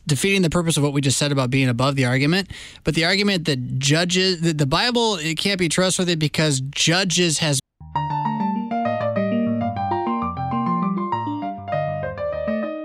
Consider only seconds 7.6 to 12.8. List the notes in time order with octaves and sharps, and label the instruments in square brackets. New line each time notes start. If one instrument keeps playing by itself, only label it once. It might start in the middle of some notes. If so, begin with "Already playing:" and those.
[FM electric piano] D#2
[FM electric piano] D3 [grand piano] A#5
[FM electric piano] D3 [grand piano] A5
[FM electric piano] A3 [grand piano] A#5
[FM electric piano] G3 [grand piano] A5
[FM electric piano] A#3
[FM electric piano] A#3 [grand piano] F5
[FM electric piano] A2 [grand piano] D#5
[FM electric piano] A2 [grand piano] D5
[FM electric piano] G3 [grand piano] D#5
[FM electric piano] A#3
A2
[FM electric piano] G2 [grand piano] F5
[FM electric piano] G2 [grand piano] G5
[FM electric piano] F4 [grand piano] A#5
[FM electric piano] A#3 [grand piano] C6
[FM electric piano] F2 [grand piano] D6
[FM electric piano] C3 [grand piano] G5
[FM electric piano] A#3 [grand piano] C6
[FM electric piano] F3 [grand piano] C6
[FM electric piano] G3 [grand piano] D6
[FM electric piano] F4 [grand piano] C6
[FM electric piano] A2 [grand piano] A#5
[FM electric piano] D4
[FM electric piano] G3 [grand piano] F5
[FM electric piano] G2
[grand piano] F5
[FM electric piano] D3 [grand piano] D#5
[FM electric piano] G2
[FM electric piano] D#2 [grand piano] C5
[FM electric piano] D#2 [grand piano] D5
[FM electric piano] D#2 [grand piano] D#5
[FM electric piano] A3 [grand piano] D#5
[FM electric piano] D#4 [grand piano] D#5